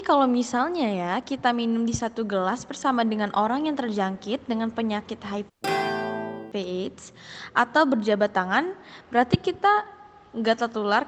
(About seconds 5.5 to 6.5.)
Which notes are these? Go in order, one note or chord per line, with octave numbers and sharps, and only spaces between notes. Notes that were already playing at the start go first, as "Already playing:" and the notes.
E2 A2 G4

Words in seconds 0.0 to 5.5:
kalau misalnya ya kita minum di satu gelas bersama dengan orang yang terjangkit dengan penyakit HIV